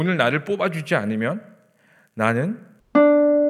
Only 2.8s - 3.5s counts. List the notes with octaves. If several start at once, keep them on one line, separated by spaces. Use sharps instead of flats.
D4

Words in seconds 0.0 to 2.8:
오늘 나를 뽑아주지 않으면 나는